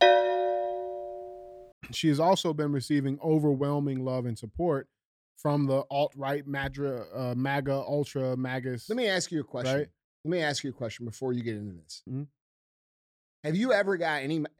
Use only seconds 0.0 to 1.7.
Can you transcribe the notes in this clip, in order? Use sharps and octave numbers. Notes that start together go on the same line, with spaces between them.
F#4 D5 F5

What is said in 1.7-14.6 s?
she has also been receiving overwhelming love and support from the alt right, MAGA, uh, MAGA, ultra MAGAs. Let me ask you a question. Right. Let me ask you a question before you get into this. Mhm. Have you ever got any